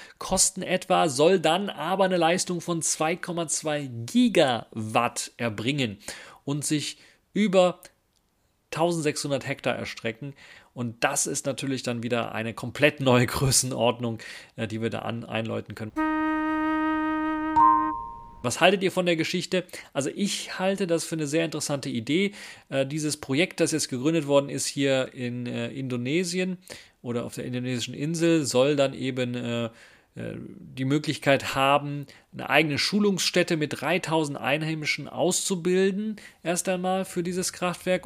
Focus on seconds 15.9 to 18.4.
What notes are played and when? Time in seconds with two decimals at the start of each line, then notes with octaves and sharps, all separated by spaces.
15.96 D#4
17.56 A#5 C6